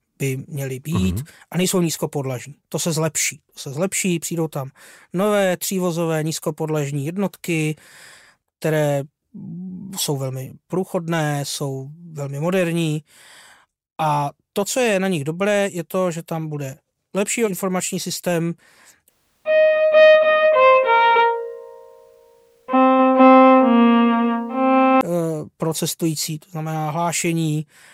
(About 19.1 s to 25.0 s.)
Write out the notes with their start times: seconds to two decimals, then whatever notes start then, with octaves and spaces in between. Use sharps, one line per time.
19.47 D#5
19.93 D#5
20.24 D#5
20.55 C5
20.86 A#4
22.70 C4
23.17 C4
23.63 A#3
24.55 C4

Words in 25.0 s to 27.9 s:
pro cestující, to znamená hlášení,